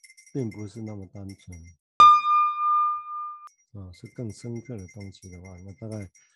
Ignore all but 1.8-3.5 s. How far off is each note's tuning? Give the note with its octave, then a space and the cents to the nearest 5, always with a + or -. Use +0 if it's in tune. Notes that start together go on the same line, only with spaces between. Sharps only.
D6 +40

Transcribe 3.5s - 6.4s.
啊，是更深刻的东西的话，那大概